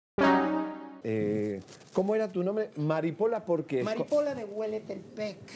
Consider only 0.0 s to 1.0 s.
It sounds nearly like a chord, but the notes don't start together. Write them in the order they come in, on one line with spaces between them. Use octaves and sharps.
G3 C#4 D#4 F#3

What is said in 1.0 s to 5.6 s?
Eh, ¿Cómo era tu nombre? Maripola, ¿por qué? Maripola de Huélete el Pec.